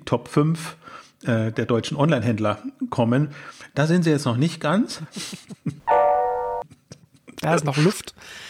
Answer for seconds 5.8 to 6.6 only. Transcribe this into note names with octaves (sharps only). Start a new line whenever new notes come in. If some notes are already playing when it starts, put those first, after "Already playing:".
B4 D5 F5 F#5 A5 A#5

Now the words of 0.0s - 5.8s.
Top 5 äh, der deutschen Online-Händler kommen. Da sind sie jetzt noch nicht ganz.